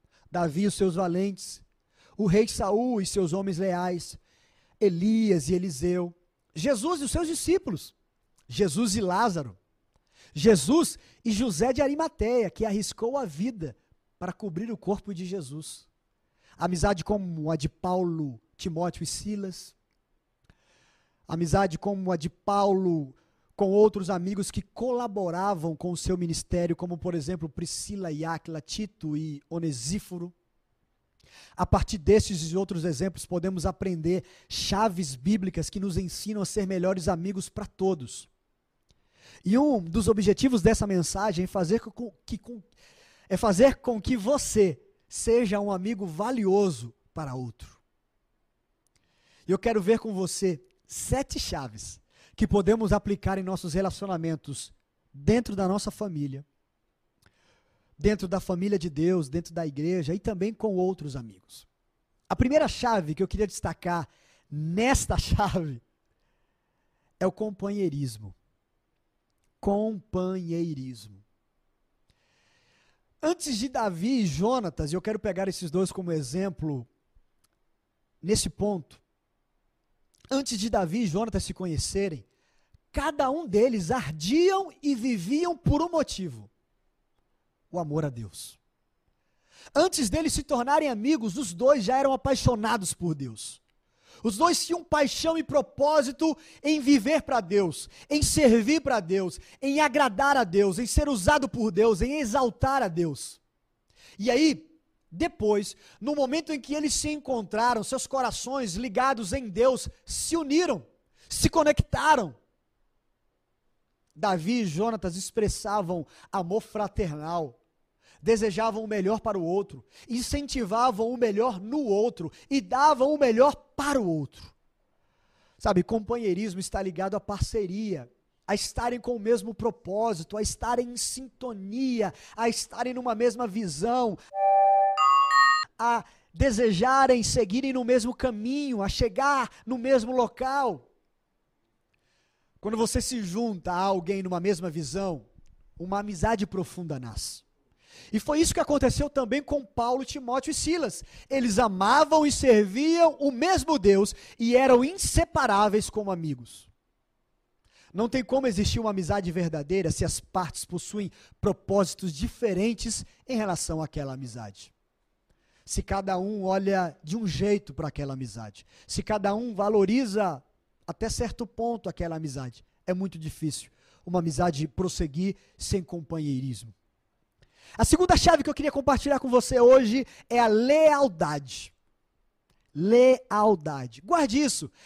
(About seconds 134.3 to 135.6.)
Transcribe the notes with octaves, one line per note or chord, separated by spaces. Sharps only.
D5 G5
C#6 D#6
A#6